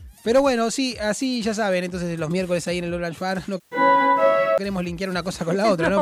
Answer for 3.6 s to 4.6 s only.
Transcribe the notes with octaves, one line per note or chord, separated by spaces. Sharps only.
C#4 B4
C#5 E5